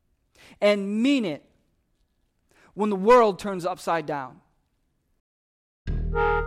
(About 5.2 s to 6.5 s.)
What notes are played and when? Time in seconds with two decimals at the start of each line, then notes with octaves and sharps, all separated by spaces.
5.87 D#1
6.15 G#4 A#4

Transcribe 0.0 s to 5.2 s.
and mean it when the world turns upside down?